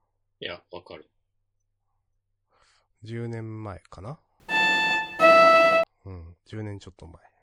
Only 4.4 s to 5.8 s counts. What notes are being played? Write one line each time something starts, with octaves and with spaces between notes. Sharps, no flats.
A5
E5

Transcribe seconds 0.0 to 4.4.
いや、わかる。10年前かな？